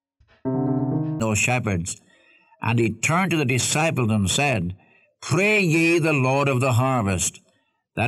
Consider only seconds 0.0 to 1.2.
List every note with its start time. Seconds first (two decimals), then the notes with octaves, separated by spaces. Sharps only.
0.45 C3
0.54 D3
0.67 C3
0.79 C3
0.91 D#3